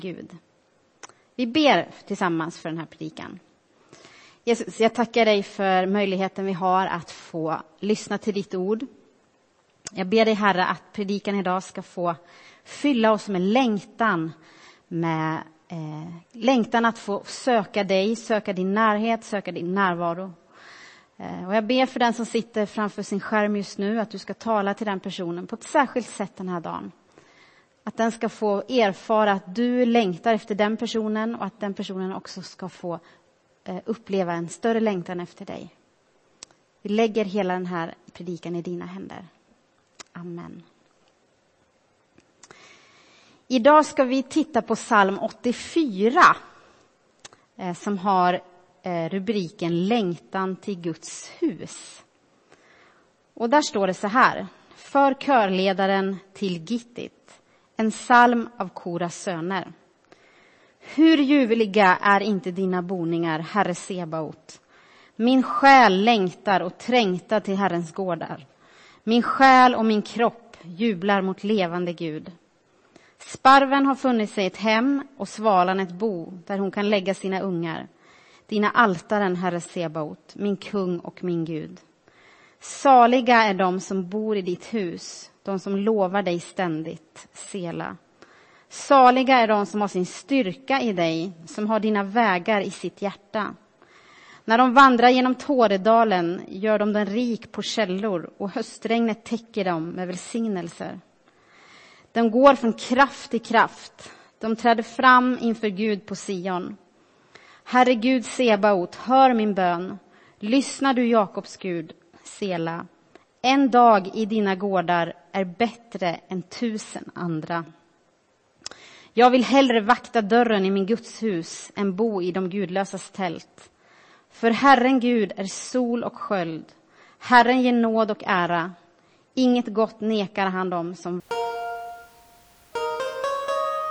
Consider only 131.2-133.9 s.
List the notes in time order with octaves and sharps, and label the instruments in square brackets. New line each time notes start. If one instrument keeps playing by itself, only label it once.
[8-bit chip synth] A#4 [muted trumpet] F5
[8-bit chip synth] A#4 [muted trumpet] D#5
[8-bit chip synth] C5
C#5
[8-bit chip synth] C#5 [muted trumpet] D#5